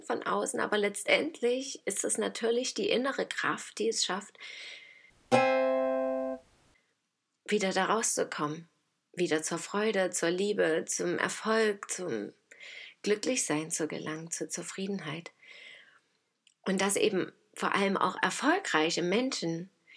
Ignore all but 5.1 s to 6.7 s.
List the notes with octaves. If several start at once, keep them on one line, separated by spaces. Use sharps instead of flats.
C4 C5 E5 G5 G#5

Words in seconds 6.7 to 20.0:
wieder da rauszukommen, wieder zur Freude, zur Liebe, zum Erfolg, zum Glücklichsein zu gelangen, zur Zufriedenheit. Und dass eben vor allem auch erfolgreiche Menschen